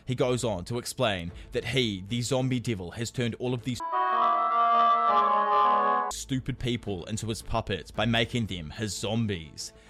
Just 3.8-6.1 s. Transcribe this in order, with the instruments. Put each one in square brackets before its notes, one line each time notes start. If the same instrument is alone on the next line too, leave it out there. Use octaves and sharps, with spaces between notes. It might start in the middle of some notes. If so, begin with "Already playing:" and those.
Already playing: [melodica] E4
F#4 D#5
A#3
E5
A#3
A#3 F5
A#3 D#5
E5
A#3
G#3 D5
C#5
G#3
D#5
G#3
D5
B3 C#5
G#3